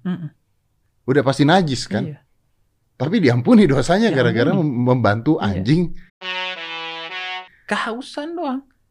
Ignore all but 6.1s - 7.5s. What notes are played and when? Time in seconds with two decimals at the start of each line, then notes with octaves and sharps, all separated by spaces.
6.22 F#3
6.56 E3
7.10 F#3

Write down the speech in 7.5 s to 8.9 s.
Kehausan doang.